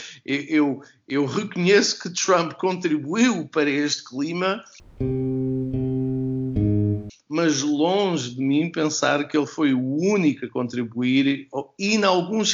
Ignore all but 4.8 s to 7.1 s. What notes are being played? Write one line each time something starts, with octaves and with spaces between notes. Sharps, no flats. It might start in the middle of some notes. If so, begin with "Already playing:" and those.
C3
C3
G#2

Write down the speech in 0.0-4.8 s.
eu, eu reconheço que Trump contribuiu para este clima,